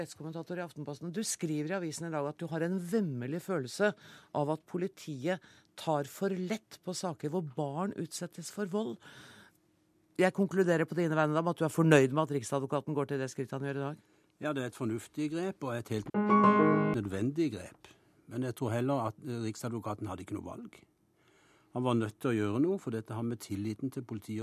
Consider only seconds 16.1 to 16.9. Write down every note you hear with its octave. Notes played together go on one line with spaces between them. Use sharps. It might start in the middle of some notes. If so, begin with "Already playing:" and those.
G#3
G#3 C#6
G#3 C6
D#3
D#3